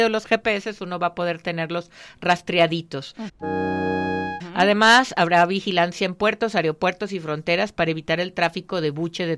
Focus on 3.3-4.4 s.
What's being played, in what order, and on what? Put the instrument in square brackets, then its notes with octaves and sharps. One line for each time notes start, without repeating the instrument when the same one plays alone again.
[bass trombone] F#2 [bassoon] D#3 [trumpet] G#5